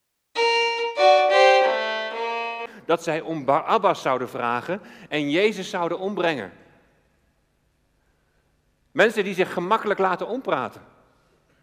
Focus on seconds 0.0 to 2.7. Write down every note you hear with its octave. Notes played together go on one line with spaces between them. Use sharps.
A#4
F#4 D5
G4 C5
A3
A#3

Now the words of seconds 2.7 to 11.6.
dat zij om Barabbas zouden vragen en Jezus zouden ombrengen. Mensen die zich gemakkelijk laten ompraten.